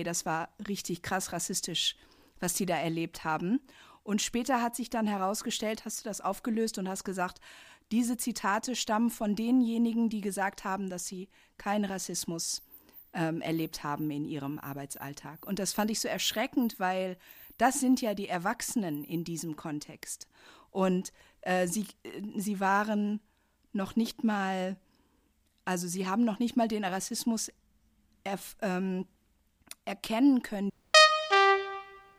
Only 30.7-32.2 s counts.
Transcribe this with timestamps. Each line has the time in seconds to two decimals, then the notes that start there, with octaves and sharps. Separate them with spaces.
30.94 D#5
31.31 G4